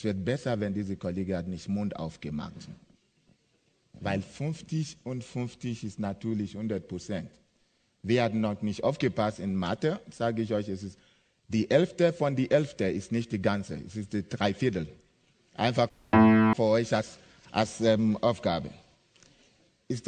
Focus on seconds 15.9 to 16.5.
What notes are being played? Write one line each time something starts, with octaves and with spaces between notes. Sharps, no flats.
A2